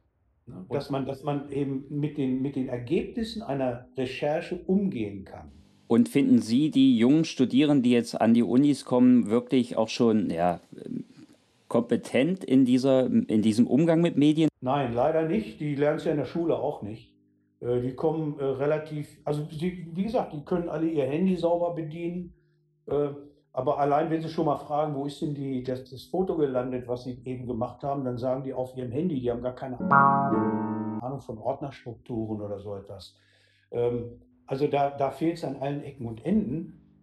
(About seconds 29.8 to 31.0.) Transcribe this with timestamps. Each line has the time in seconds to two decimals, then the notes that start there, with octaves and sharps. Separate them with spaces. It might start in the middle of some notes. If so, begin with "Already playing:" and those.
Already playing: G#2 F#3 A3 C#4
29.91 C#3
30.29 A2 G#3 D#4 A4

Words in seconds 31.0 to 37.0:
Ahnung von Ordnerstrukturen oder so etwas. Ähm, also da, da fehlt es an allen Ecken und Enden.